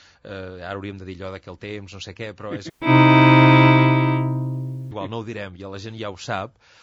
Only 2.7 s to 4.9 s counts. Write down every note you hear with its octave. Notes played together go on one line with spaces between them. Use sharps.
C3 D#4 E4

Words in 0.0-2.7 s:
eh, ara hauríem de dir allò de que el temps, no sé què però és